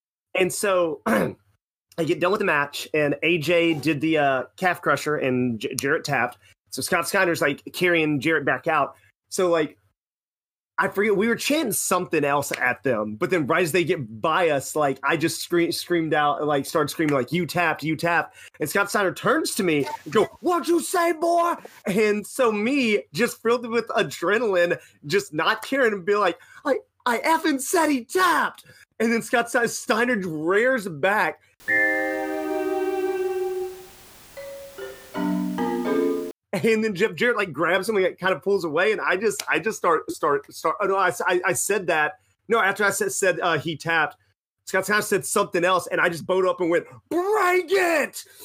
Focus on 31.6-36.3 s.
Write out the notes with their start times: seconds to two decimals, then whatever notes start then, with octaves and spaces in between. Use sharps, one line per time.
31.68 D#4 G4 C5 A6 A#6 C7
32.45 F#4
34.37 C#5
34.78 G4 C5
35.14 F#3 B3 D4 G4 D#5
35.58 B3 C4 F4 A#4 G#5
35.85 C#4 F4 G#4 A4 C5 D#5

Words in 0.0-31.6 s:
And so I get done with the match, and AJ did the uh, calf crusher, and J- Jarrett tapped. So Scott Steiner's like carrying Jarrett back out. So like, I forget we were chanting something else at them, but then right as they get by us, like I just scream, screamed out, like started screaming like "You tapped, you tapped," and Scott Steiner turns to me and go, "What'd you say, boy?" And so me, just filled with adrenaline, just not caring, and be like, "I I effing said he tapped," and then Scott Steiner rears back